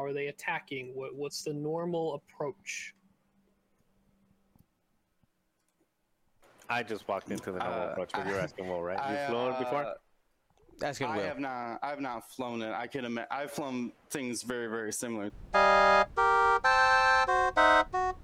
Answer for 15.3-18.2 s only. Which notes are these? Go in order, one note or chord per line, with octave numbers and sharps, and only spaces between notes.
G3 D#5 F5 G#5
G4 A#4
C5 G5 A5 E6
F#4 C5
D#4 C5 E5 F#5
F#4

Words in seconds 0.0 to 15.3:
are they attacking? What, what's the normal approach? I just walked into the normal Uh, approach, but you're asking Will, right? You've flown it before? uh, Asking I Will. have not. I have not flown it. I can imagine. I've flown things very, very similar